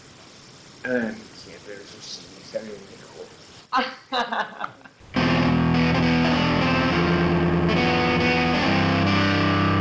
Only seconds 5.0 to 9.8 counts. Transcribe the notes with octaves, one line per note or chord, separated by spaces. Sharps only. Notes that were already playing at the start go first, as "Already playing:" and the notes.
E2 B2 C4
B3
C4
B3
E4
D4
C4
E2 D3 F3
A3
B3
B3
D4
G2 E3 C4
D4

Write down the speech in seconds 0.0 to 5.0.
Ah, sí, pero eso sí me sale mejor.